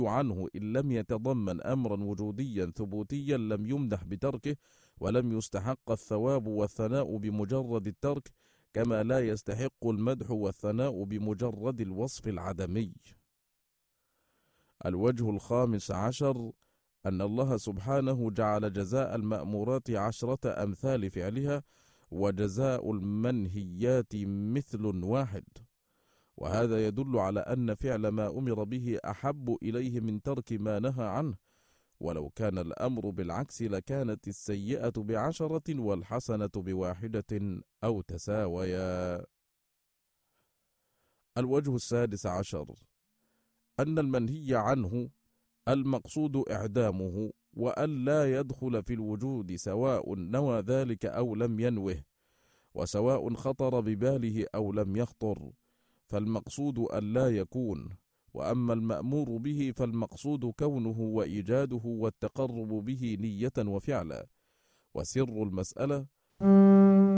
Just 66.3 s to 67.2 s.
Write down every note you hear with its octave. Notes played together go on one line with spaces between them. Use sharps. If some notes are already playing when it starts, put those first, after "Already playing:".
G3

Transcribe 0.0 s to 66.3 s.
عنه إن لم يتضمن أمرا وجوديا ثبوتيا لم يمدح بتركه ولم يستحق الثواب والثناء بمجرد الترك كما لا يستحق المدح والثناء بمجرد الوصف العدمي. الوجه الخامس عشر أن الله سبحانه جعل جزاء المأمورات عشرة أمثال فعلها وجزاء المنهيات مثل واحد. وهذا يدل على أن فعل ما أمر به أحب إليه من ترك ما نهى عنه. ولو كان الأمر بالعكس لكانت السيئة بعشرة والحسنة بواحدة أو تساويا. الوجه السادس عشر. أن المنهي عنه المقصود إعدامه وأن لا يدخل في الوجود سواء نوى ذلك أو لم ينوه وسواء خطر بباله أو لم يخطر فالمقصود أن لا يكون وأما المأمور به فالمقصود كونه وإيجاده والتقرب به نية وفعلا. وسر المسألة